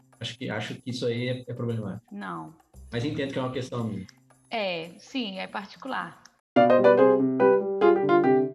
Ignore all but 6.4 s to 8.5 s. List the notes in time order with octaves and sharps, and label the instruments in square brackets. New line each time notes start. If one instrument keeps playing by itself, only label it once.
[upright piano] B2 D5 F5
C5 D#5
G3
B4 D5
C3 G#4 C5
C3
G3 G4 B4
G3
G3 F4 G#4
G4
D3
F4
C3 G4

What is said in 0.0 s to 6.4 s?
Acho que, acho que isso aí é, é problemático. Não. Mas entendo que é uma questão minha. É, sim, é particular.